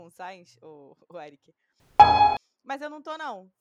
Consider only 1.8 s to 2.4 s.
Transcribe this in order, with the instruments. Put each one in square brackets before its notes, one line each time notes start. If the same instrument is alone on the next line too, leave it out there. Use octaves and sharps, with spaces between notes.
[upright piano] G#5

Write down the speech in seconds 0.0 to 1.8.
o Sainz, o, o Eric.